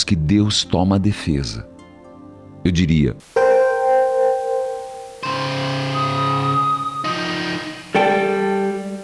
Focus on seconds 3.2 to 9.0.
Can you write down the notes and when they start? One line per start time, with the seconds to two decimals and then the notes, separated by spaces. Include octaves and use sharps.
3.36 A#4 C5 G5
5.23 C#3 C5
5.94 D#6
7.04 F3 D#4
7.95 G3 A4 G5